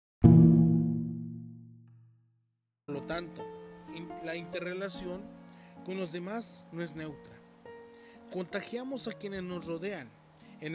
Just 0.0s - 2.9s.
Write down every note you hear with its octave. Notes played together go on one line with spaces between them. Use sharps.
A#2 E3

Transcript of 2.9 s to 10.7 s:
lo tanto, la interrelación con los demás no es neutra. Contagiamos a quienes nos rodean, en